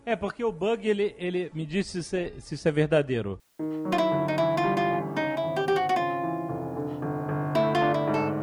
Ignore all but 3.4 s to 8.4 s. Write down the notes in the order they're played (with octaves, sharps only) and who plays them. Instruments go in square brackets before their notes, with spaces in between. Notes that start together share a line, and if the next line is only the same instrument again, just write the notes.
[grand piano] D#3
F#3
[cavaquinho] F4
E4
[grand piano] G1
[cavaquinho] D#4
[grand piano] E3 [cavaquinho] E4
[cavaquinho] F4
[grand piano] G3
[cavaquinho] F4
[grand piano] A1
[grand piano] C#3 [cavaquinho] D#4
[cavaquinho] E4
[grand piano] G#1
[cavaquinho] G4
[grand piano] G#1 [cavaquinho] G4
[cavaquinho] F#4
F#4
[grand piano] C#3 [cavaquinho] F4
[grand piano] E3
F1
D3
G1
G1
[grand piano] A3 [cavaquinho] E4
[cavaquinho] F4
[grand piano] D4
[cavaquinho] E4
[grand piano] G#2
[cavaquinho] A4